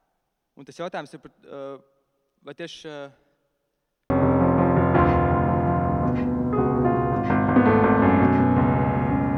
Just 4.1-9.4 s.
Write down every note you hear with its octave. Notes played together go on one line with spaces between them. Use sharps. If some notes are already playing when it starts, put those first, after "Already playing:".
Already playing: F1 F2 C#4
F1
F3
F3
F1
D2 F4
D2
D2
F3
F3
D2
B2
B2
B2
G#4
C#2 F#4
B2
F4
B2
G#1
G#1
G#1
B3
G#1 A3
G#1
F#2
B2
B2
C#2
B2
B2
C#2